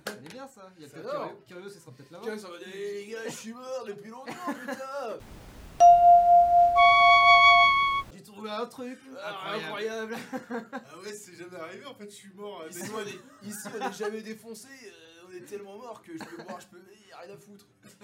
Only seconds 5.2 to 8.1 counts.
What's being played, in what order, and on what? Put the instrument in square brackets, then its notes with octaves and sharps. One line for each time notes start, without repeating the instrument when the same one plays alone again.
[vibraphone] F5
[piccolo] C#6